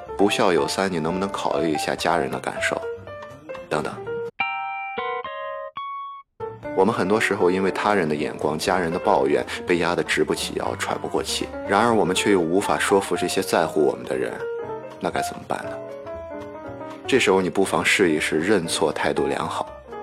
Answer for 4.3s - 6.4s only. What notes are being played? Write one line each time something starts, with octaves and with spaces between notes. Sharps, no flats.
G5 A#5 E6
A#4 B4 F#5 C6
C#5 D#5 C6
C#6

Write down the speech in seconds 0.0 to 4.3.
不孝有三，你能不能考虑一下家人的感受？等等，